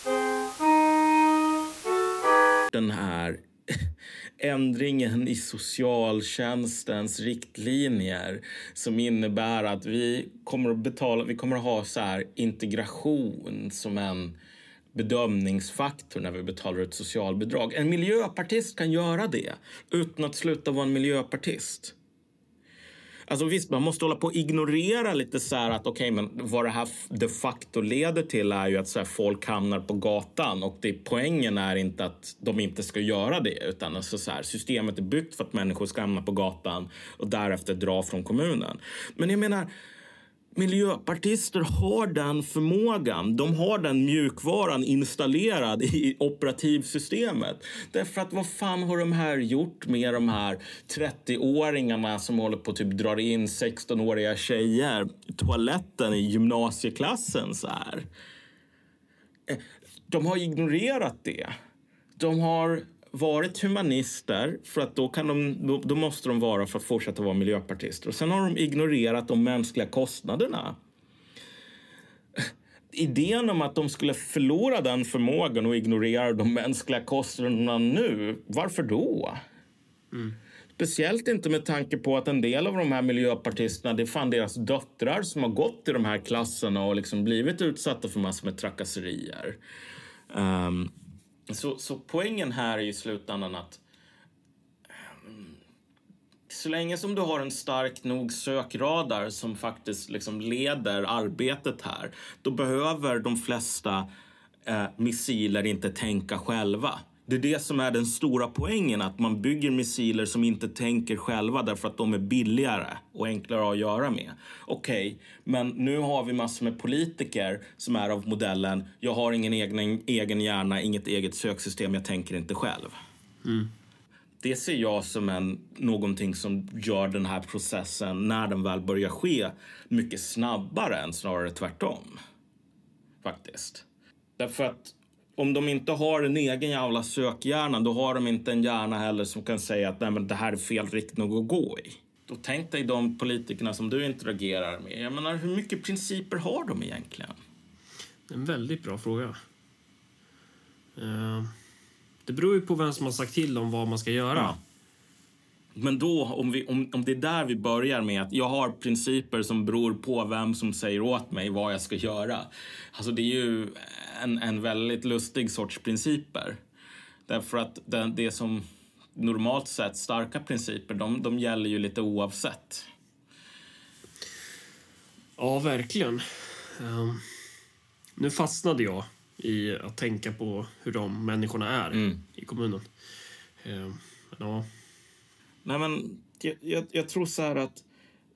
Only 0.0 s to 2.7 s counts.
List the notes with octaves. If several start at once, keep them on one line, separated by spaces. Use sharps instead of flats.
C4 G#4 C5
D#4
F#4 A4
D#4 G4 G#4 B4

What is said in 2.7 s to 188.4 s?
den här ändringen i socialtjänstens riktlinjer som innebär att vi kommer att betala, vi kommer att ha så här integration som en bedömningsfaktor när vi betalar ut socialbidrag. En miljöpartist kan göra det utan att sluta vara en miljöpartist. Alltså visst, man måste hålla på och ignorera lite så här att okej, men vad det här de facto leder till är ju att så här, folk hamnar på gatan och det, poängen är inte att de inte ska göra det utan alltså så här, systemet är byggt för att människor ska hamna på gatan och därefter dra från kommunen. Men jag menar, Miljöpartister har den förmågan. De har den mjukvaran installerad i operativsystemet. Därför att vad fan har de här gjort med de här 30-åringarna som håller på att typ drar in 16-åriga tjejer i toaletten i gymnasieklassen så här? Eh, de har ignorerat det. De har varit humanister för att då, kan de, då, då måste de vara för att fortsätta vara miljöpartister. Och sen har de ignorerat de mänskliga kostnaderna. idén om att de skulle förlora den förmågan och ignorera de mänskliga kostnaderna nu, varför då? Mm. Speciellt inte med tanke på att en del av de här miljöpartisterna, det är fan deras döttrar som har gått i de här klasserna och liksom blivit utsatta för massor med trakasserier. Um, så, så poängen här är i slutändan att mm, så länge som du har en stark nog sökradar som faktiskt liksom leder arbetet här, då behöver de flesta eh, missiler inte tänka själva. Det är det som är den stora poängen, att man bygger missiler som inte tänker själva därför att de är billigare och enklare att göra med. Okej, okay, men nu har vi massor med politiker som är av modellen, jag har ingen egen, egen hjärna, inget eget söksystem, jag tänker inte själv. Mm. Det ser jag som en, någonting som gör den här processen, när den väl börjar ske, mycket snabbare än snarare tvärtom. Faktiskt. Därför att om de inte har en egen jävla sökhjärna, då har de inte en hjärna heller som kan säga att Nej, men det här är fel riktning att gå i. Då tänk dig de politikerna som du interagerar med. Jag menar, hur mycket principer har de egentligen? En väldigt bra fråga. Uh, det beror ju på vem som har sagt till dem vad man ska göra. Ja. Men då, om, vi, om, om det är där vi börjar med att jag har principer som beror på vem som säger åt mig vad jag ska göra. Alltså det är ju en, en väldigt lustig sorts principer. Därför att det, det som normalt sett starka principer, de, de gäller ju lite oavsett. Ja, verkligen. Um, nu fastnade jag i att tänka på hur de människorna är mm. i kommunen. Um, ja. Nej, men jag, jag, jag tror så här att